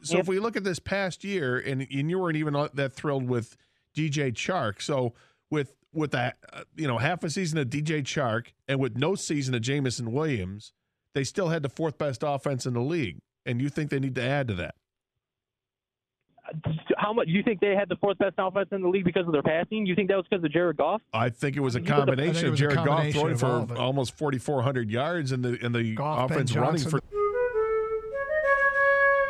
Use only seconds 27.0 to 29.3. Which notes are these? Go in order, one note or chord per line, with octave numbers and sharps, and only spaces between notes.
G#4
B4
A4
C#5
D#5
C#5
C#5
C#5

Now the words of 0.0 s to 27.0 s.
so if we look at this past year, and, and you weren't even that thrilled with DJ Chark, so with with that, uh, you know, half a season of DJ Chark and with no season of Jameson Williams, they still had the fourth best offense in the league. And you think they need to add to that? how much? do You think they had the fourth best offense in the league because of their passing? You think that was because of Jared Goff? I think it was a think was a- I think combination of was a Jared Goff throwing for almost 4,400 yards and the and the Goff, Ben offense running for